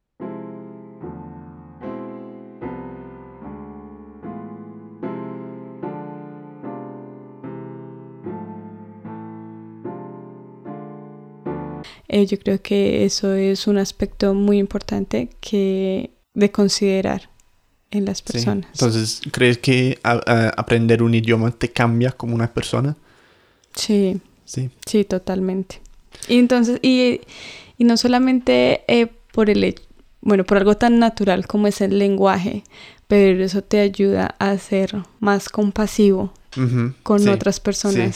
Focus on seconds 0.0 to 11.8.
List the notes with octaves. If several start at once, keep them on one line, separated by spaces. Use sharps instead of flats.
C3 F3 G#3 C4 E4
E2 D3 F3 A3
B2 G#3 C4 E4
C2 C3 F3 B3
D2 D3 G#3
A2 E3 G#3 B3 F4
C3 F3 G#3 C4 E4
D3 F3 G#3 D4
C3 G#3 B3 D4 F4
C3 E3 G#3
G#2 F3 A3
A2 E3 A3
C3 F3 G#3 D4 F4
D3 G#3 D4 F4
D2 D3 F3 B3 D4